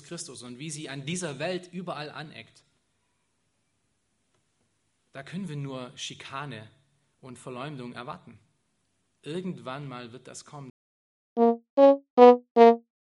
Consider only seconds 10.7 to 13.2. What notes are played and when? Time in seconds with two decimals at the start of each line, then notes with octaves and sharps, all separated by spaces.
11.37 A#3
11.78 C#4
12.18 B3
12.57 A#3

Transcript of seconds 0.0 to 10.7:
Christus und wie sie an dieser Welt überall aneckt, da können wir nur Schikane und Verleumdung erwarten. Irgendwann mal wird das kommen,